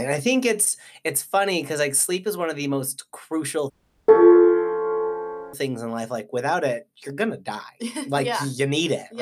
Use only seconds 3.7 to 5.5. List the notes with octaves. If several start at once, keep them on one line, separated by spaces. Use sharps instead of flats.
F3 C#4 A4